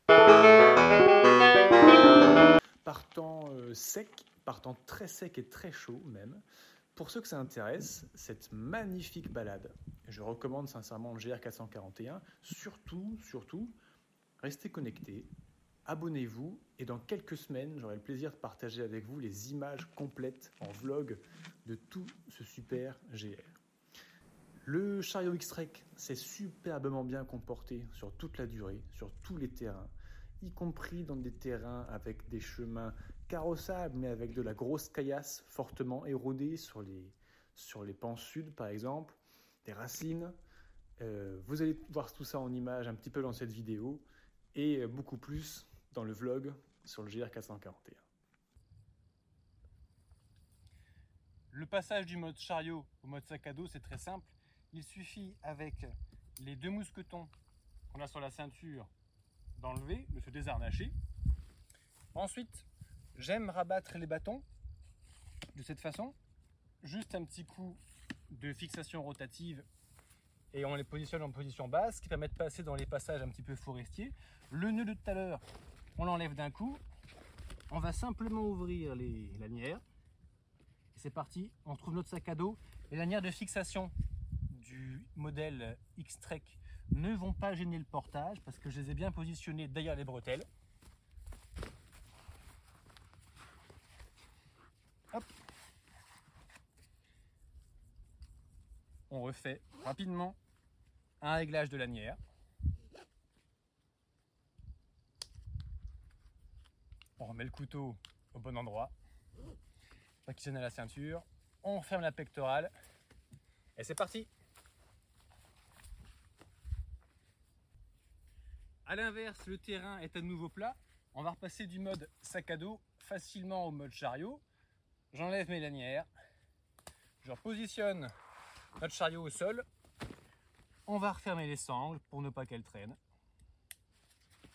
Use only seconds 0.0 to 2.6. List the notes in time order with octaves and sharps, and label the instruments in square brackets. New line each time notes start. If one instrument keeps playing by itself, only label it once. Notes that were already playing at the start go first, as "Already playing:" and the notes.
[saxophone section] E3 [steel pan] G#4
[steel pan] A4
[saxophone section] A2 [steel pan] G#4
[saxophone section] A3
B2
E2
G#3
[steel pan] F#4
[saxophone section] G#3 [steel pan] G4
[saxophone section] B2
B3
[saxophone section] G3 [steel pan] F#4
[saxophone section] A#2 [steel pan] F4
[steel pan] D#4
[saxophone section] C4 [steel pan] E4
[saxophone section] C3 [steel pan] D4
[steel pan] D4
[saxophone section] E2
[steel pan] D4
[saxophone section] E3 [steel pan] D#4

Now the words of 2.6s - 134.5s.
partant euh, sec, partant très sec et très chaud même, Pour ceux que ça intéresse, cette magnifique balade, je recommande sincèrement le GR441, surtout, surtout, restez connectés, abonnez-vous et dans quelques semaines, j'aurai le plaisir de partager avec vous les images complètes en vlog de tout ce super GR. Le chariot X-Trek s'est superbement bien comporté sur toute la durée, sur tous les terrains, y compris dans des terrains avec des chemins carrossables, mais avec de la grosse caillasse fortement érodée sur les, sur les pans sud, par exemple, des racines. Euh, vous allez voir tout ça en images un petit peu dans cette vidéo et beaucoup plus dans le vlog sur le GR441. Le passage du mode chariot au mode sac à dos, c'est très simple. Il suffit avec les deux mousquetons qu'on a sur la ceinture d'enlever, de se désarnacher. Ensuite, j'aime rabattre les bâtons de cette façon. Juste un petit coup de fixation rotative et on les positionne en position basse, ce qui permet de passer dans les passages un petit peu forestiers. Le nœud de tout à l'heure, on l'enlève d'un coup. On va simplement ouvrir les lanières. C'est parti, on retrouve notre sac à dos. Les lanières de fixation du modèle X-Trek ne vont pas gêner le portage parce que je les ai bien positionnés derrière les bretelles. Hop. On refait rapidement un réglage de lanière. On remet le couteau au bon endroit. Pas qu'il à la ceinture. On ferme la pectorale. Et c'est parti A l'inverse, le terrain est à nouveau plat. On va repasser du mode sac à dos facilement au mode chariot. J'enlève mes lanières. Je repositionne notre chariot au sol. On va refermer les sangles pour ne pas qu'elles traînent.